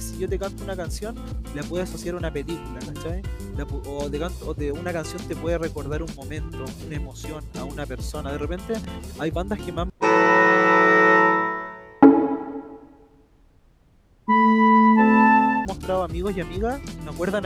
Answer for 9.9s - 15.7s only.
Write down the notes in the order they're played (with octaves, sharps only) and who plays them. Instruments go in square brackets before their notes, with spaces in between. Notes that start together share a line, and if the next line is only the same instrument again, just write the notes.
[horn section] A2 E3 F#3 A4 B4 A#5
[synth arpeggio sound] C#4 E4 A4
[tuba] A3 [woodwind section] B5
[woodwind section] D2 C4 A5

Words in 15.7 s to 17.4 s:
mostrado amigos y amigas, me acuerdan